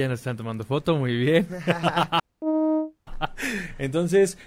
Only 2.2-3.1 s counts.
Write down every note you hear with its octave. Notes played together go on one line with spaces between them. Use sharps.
D#4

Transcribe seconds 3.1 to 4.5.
Entonces,